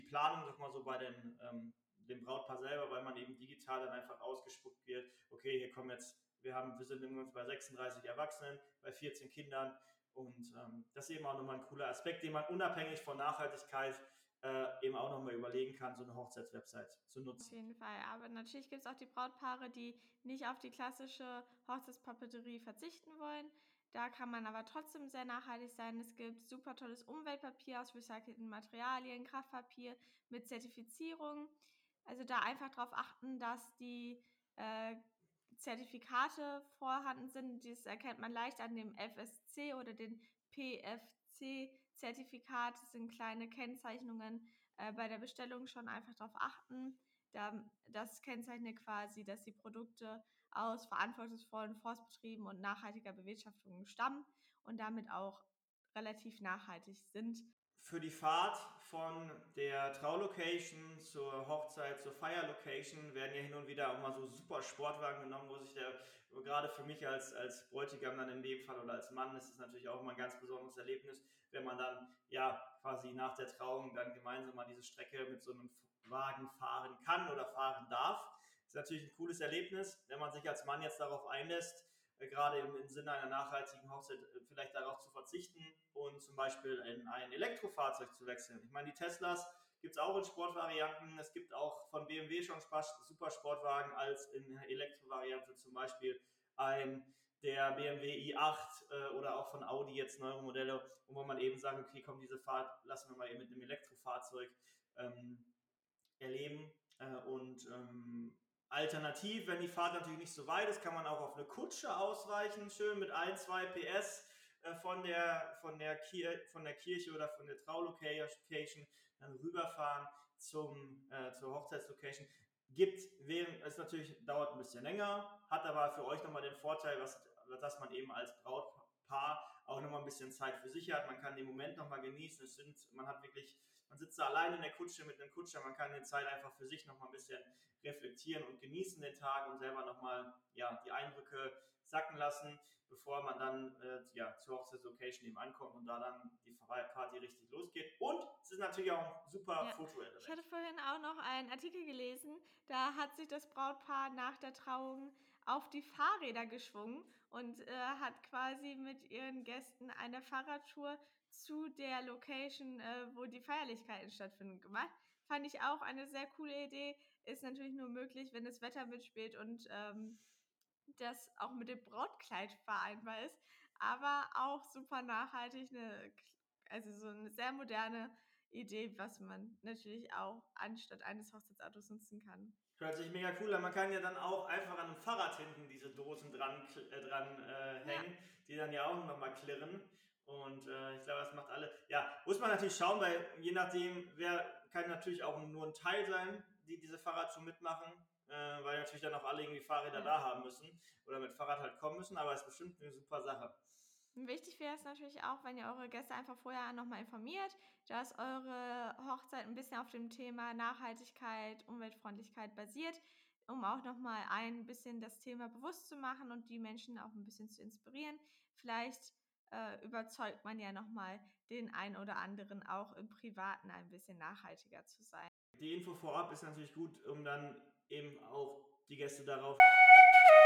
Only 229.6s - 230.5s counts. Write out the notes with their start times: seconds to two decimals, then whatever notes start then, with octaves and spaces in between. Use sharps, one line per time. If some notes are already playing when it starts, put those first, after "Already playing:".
Already playing: F#5
230.13 F#5
230.25 F#5
230.29 D#5